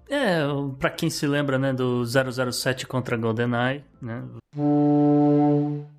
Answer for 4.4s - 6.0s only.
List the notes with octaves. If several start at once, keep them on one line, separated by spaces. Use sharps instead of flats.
D3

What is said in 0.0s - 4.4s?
É, pra quem se lembra, né, do 007 contra GoldenEye, né,